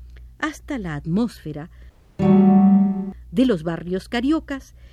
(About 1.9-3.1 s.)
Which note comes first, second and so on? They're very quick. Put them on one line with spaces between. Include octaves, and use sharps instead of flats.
G3 F#3 A3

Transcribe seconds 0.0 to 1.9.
hasta la atmósfera